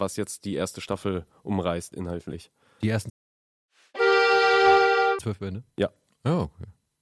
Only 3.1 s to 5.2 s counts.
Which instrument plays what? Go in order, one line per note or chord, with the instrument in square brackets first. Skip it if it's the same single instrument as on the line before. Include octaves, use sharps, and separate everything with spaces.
[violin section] G4 [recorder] A#4